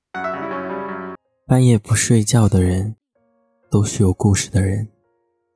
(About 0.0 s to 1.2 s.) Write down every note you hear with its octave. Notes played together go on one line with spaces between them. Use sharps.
F#2 F#5
E5
C#3 G3
E4
F#2 C#4
C#3 G3
F#2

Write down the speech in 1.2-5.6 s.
半夜不睡觉的人都是有故事的人。